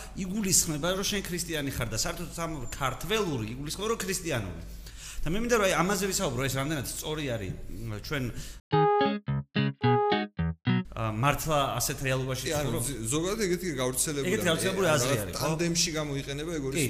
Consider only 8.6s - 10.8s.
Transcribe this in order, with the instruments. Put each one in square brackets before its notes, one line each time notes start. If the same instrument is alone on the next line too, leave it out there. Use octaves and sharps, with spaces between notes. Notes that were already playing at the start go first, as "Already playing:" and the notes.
[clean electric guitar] D#3 [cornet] G#4
[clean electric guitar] G#3 C#4
C#2
C#3 G#3
[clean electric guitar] B2 [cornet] G#4
[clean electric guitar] G#3 D#4 F#4
E2
B2 F#3